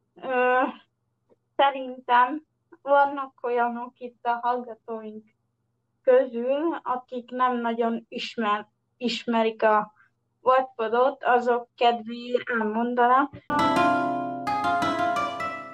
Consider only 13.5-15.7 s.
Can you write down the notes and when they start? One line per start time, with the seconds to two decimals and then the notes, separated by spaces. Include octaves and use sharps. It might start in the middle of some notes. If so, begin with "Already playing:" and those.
Already playing: C3 F3 G#3 D4 B4
13.59 E4
13.76 F4
14.47 G#4
14.64 F4
14.82 E4
14.99 F4
15.16 D5
15.40 E5